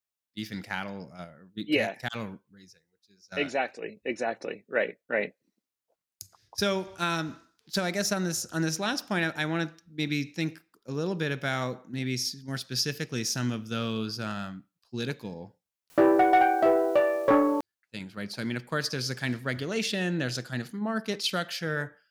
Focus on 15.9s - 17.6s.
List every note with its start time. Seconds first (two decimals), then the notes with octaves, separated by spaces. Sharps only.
15.98 E4 G4 B4 D5
16.19 F#5
16.33 F#5
16.41 G5
16.63 E4 G4 B4 E5
16.96 D5
17.28 D4 A4 C#5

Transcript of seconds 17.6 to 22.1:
things, right? So, I mean, of course, there's a kind of regulation, there's a kind of market structure.